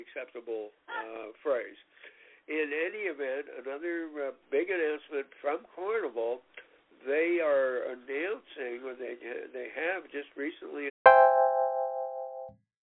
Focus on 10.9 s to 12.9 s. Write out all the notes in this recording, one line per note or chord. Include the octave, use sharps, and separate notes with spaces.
C5 E5 G5 G#5